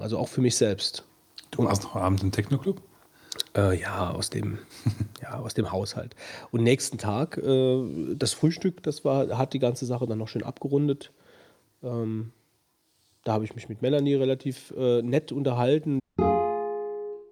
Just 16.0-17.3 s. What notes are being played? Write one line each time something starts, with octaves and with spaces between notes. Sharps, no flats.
F4 G#4